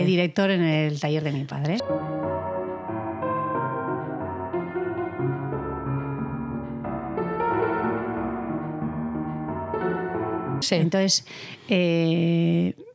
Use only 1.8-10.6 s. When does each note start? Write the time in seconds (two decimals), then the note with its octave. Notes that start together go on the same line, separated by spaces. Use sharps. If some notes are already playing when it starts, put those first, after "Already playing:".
Already playing: F#2 C#5
1.89 D#3
2.23 F#2
2.56 F#3
2.88 A2
3.21 D#3 C5
3.55 C3 A#4
3.87 D#3 F#4
4.20 F#2
4.53 F3 F4
4.75 F#4
4.86 A2
4.98 F4
5.19 C#3 F#4
5.52 C#2 A4
5.86 C#3
6.18 D#2
6.51 A#2
6.84 C2
7.17 F3 A4
7.40 A#4
7.51 A2 F#4
7.62 A4
7.84 A#2 F#4
8.16 C2
8.50 D#3
8.82 D#2
9.15 D#3
9.48 F#2
9.74 A4
9.81 F3 F#4
9.97 F#4
10.14 A2 A4
10.46 C#3